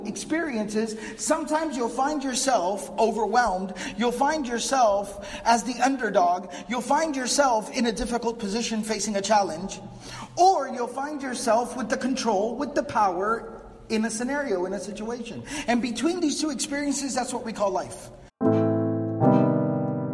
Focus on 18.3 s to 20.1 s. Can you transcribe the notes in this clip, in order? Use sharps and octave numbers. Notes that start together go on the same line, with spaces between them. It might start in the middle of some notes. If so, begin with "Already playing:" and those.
A2 E3 A3 C4
C3 D#3 G3 B3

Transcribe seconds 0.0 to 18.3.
experiences, sometimes you'll find yourself overwhelmed. You'll find yourself as the underdog. You'll find yourself in a difficult position facing a challenge. Or you'll find yourself with the control, with the power, in a scenario, in a situation. And between these two experiences, that's what we call life.